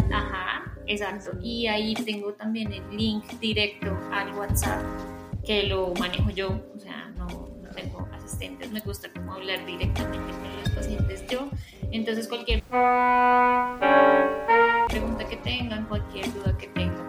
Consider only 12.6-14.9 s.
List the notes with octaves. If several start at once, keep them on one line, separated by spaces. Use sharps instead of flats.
B3
D3 G3 C#4
A#3 A#4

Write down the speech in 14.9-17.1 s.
pregunta que tengan, cualquier duda que tengan,